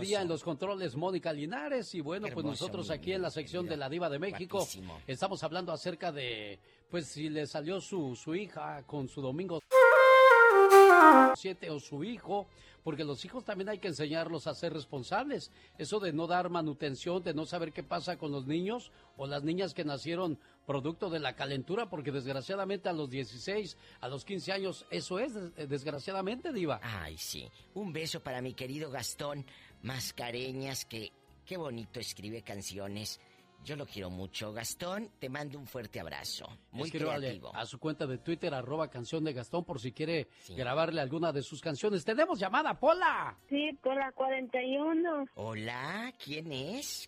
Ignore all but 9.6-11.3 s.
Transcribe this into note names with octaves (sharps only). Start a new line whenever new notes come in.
C5
A#4
D#5
C5
A#4
G4
G4
F4
D#4
C4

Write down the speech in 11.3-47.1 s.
7 o su hijo, porque los hijos también hay que enseñarlos a ser responsables. Eso de no dar manutención, de no saber qué pasa con los niños o las niñas que nacieron producto de la calentura, porque desgraciadamente a los 16, a los 15 años, eso es, des- desgraciadamente, Diva. Ay, sí. Un beso para mi querido Gastón Mascareñas, que qué bonito escribe canciones. Yo lo quiero mucho. Gastón, te mando un fuerte abrazo. Muy creativo. a su cuenta de Twitter, arroba canción de Gastón, por si quiere grabarle alguna de sus canciones. ¡Tenemos llamada, Pola! Sí, por la 41. Hola, ¿quién es?